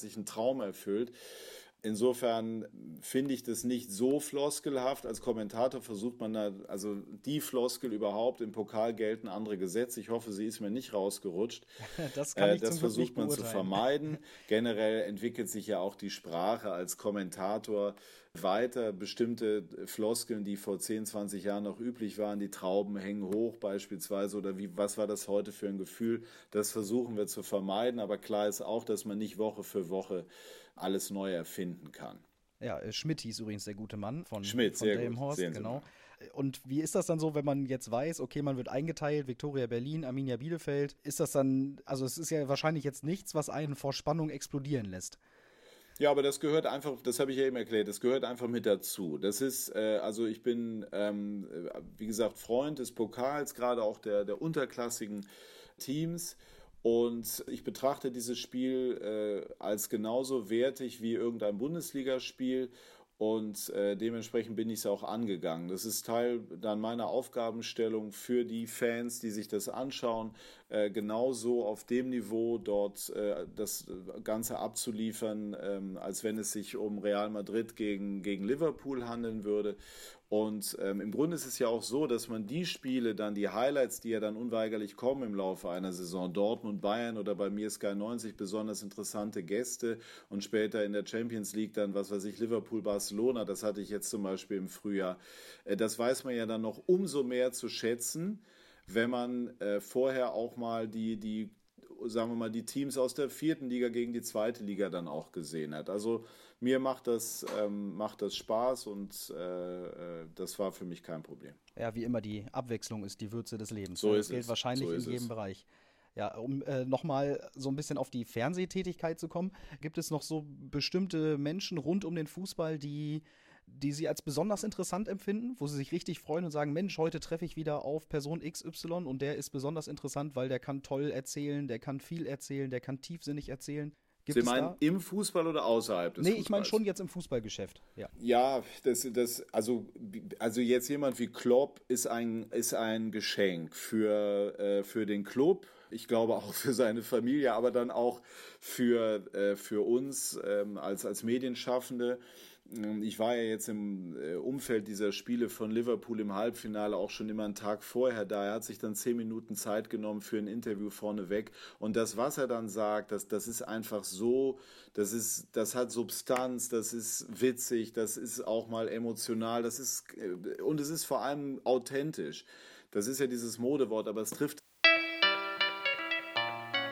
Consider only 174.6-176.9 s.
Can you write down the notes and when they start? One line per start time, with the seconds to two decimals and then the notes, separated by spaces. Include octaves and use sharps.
174.84 E4 E5
175.22 G3 D5
175.61 G3 D5
175.85 C#5
175.99 E4
176.11 E5
176.36 A#2 D5
176.74 C#4 F#5